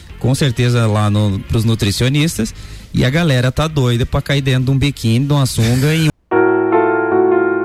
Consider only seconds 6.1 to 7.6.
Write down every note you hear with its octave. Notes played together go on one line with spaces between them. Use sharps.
A2 F#4 A#4
A3 F4 A4
A2 F#4
F4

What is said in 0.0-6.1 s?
Com certeza lá no, pros nutricionistas. E a galera tá doida pra cair dentro de um biquíni, de uma sunga em